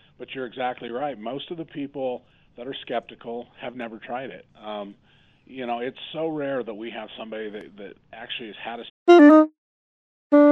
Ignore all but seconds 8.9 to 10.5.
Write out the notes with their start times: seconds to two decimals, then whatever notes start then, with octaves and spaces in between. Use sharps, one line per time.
9.08 F4
9.19 D4
9.30 D#4
10.32 D4